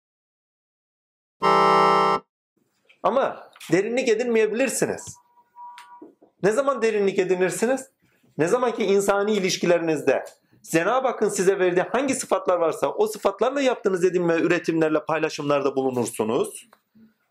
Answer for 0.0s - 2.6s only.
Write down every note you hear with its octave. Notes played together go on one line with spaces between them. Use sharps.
E3 G3 G4 A4 A#5 C6